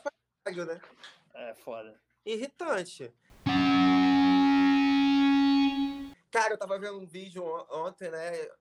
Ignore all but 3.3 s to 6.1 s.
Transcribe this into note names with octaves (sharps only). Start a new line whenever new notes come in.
C#4 F#5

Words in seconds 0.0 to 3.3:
pra caralho, né? É, foda. Irritante.